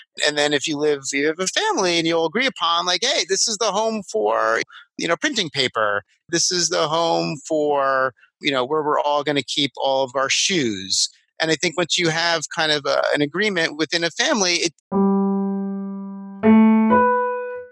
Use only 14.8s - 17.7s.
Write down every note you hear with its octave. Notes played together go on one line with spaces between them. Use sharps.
G3
A3
B4